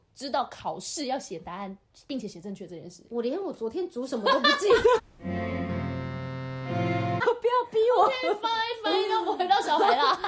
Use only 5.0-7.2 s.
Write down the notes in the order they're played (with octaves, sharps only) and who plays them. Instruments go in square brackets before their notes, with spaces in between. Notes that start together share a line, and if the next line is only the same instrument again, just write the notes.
[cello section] F#2 F3 A3 C4
[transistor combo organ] C3
[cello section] A2 F3 C4 F4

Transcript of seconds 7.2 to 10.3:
不要逼我。fine，fine， 那我回到小孩了。